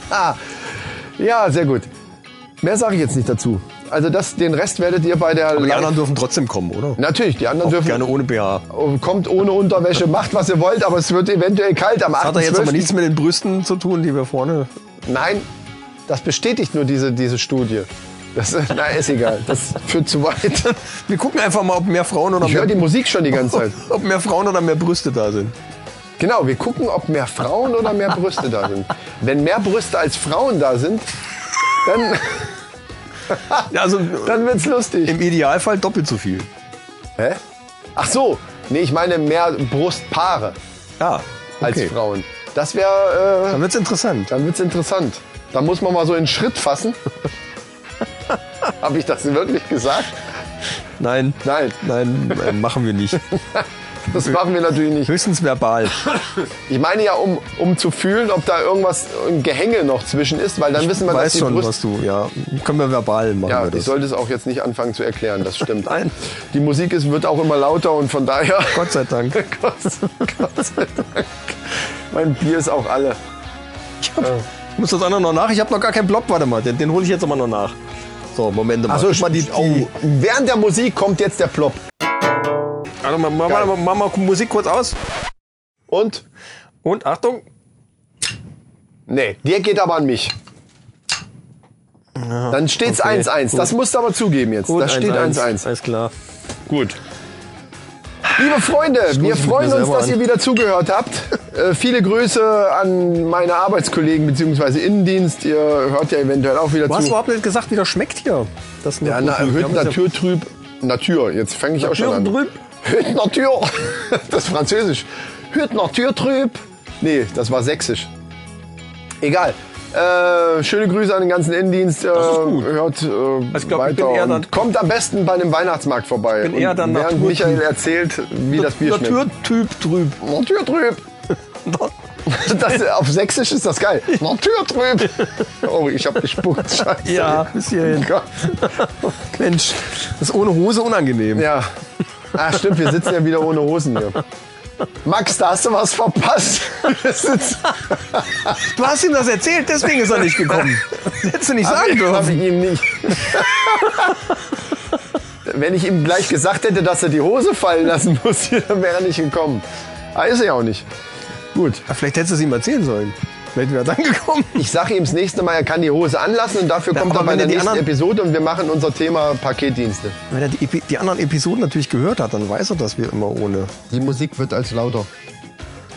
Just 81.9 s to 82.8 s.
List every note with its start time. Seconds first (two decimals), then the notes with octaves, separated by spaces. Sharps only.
82.01 C#4 E4 F5
82.21 A#2 C#3 C4 D4 E4 A4
82.44 D3